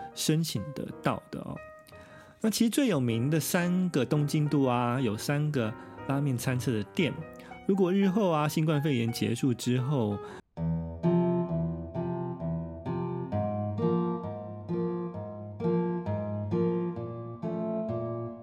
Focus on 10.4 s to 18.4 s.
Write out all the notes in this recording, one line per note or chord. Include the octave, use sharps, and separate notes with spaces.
E2
C3 F3
E2
C3 F3
E2
C3 F3
G#2
F3 A#3
G#2
F3 A#3
G#2
F3 A#3
G#2
F3 A#3
A#2
F3 A3 C#4
A#2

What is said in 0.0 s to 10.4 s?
申请得到的哦。那其实最有名的三个东京都啊，有三个拉面餐车的店。如果日后啊，新冠肺炎结束之后，